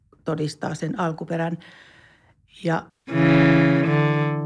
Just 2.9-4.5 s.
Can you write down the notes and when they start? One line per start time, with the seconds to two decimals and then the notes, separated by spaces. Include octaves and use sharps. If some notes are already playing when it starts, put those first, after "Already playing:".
3.12 C#3 E3
3.87 D3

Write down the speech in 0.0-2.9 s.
todistaa sen alkuperän. Ja